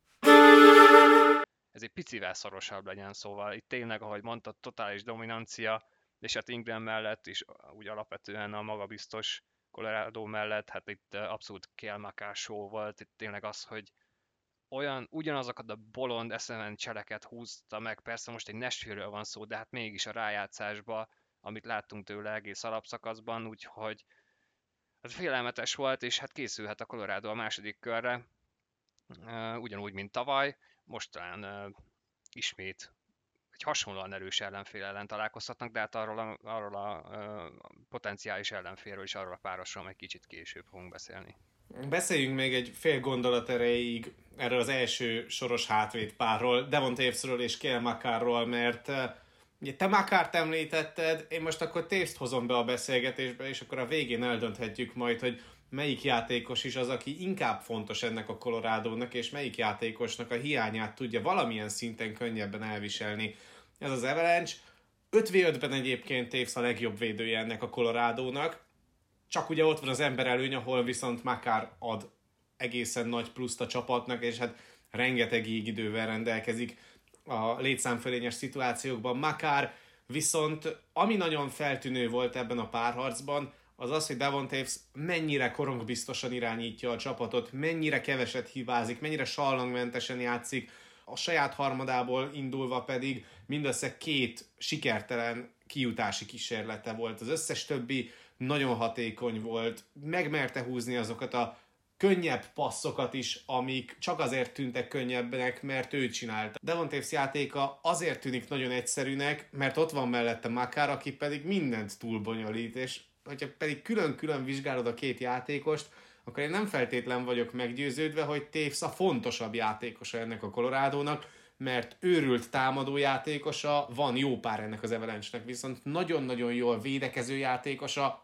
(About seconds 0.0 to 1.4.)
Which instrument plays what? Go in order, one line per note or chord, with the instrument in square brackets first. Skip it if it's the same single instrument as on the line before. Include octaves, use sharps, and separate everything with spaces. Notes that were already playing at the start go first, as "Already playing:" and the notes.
[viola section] D4 G#4 [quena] A4